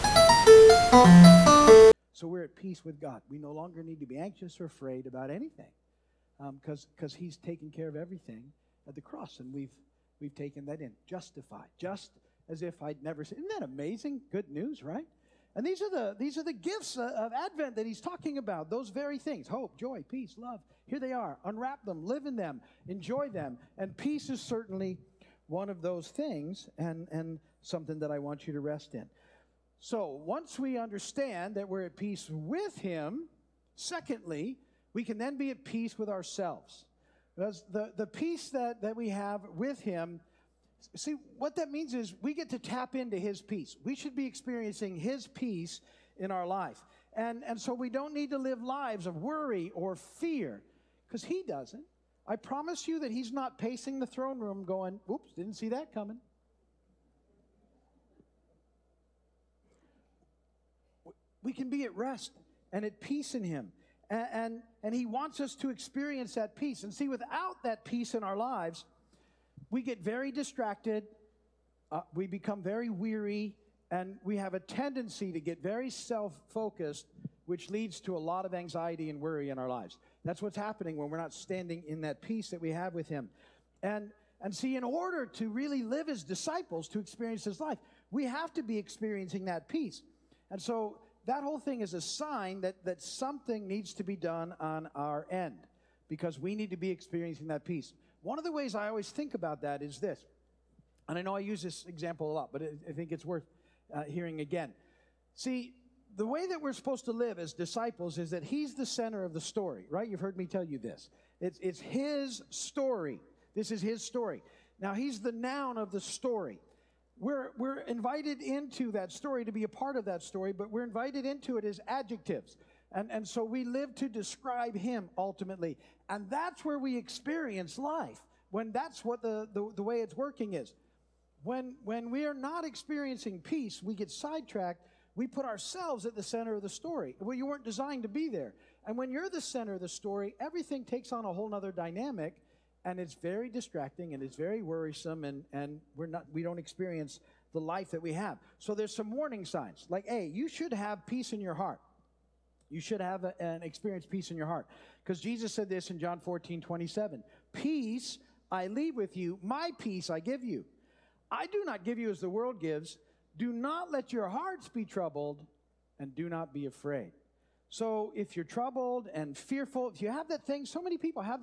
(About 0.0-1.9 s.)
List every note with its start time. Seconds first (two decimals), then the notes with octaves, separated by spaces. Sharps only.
0.04 G#5
0.16 E5
0.29 A#5
0.47 A4
0.70 F5
0.93 B3
1.05 F3
1.24 E5
1.46 D4
1.68 A3